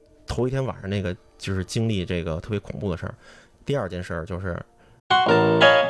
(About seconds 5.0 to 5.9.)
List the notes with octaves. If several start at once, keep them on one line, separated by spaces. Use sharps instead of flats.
F#4 F#5 C6
A1 A#4 A5
C#5 D#5 F5 G#5 A5 B5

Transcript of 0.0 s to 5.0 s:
头一天晚上那个就是经历这个特别恐怖的事儿，第二件事儿就是